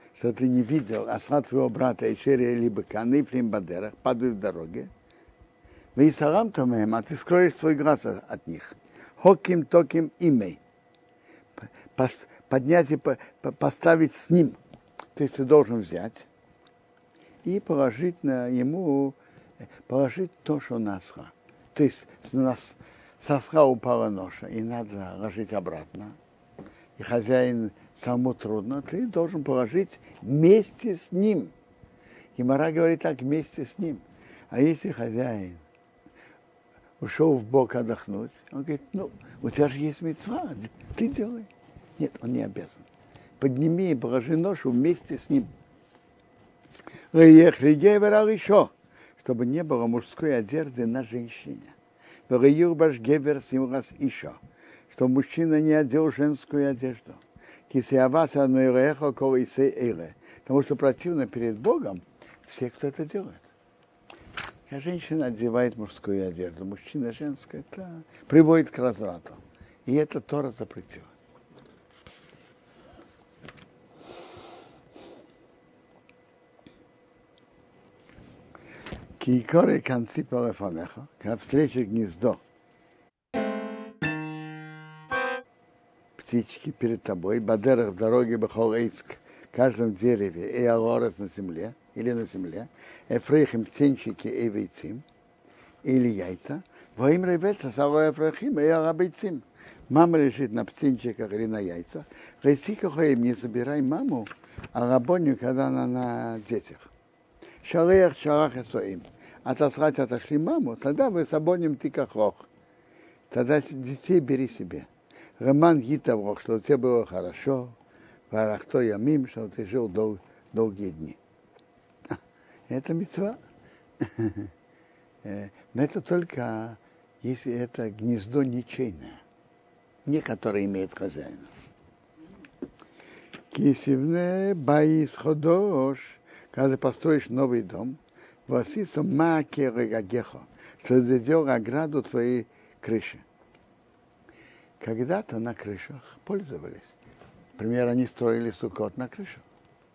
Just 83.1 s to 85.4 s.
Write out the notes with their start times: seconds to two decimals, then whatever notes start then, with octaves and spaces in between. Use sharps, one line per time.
83.34 G#3 A3 C4
84.02 D#3 A6 E7
85.12 B3 C4 G5 C#6